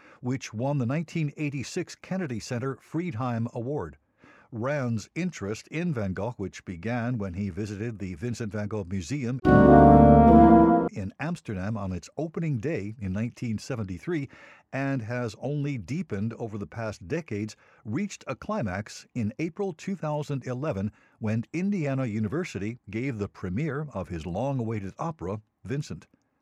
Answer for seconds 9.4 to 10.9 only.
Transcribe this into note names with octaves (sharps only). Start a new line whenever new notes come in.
D2 A2 D3 G3 C4 D#4 F#4
A#3
F3 E4 A#4 B4